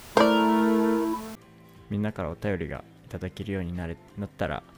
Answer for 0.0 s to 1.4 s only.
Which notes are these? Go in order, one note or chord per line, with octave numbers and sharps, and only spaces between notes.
A3 E4 A#4 C5 D5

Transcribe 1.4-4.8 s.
みんなからお便りがいただけるようになれなったら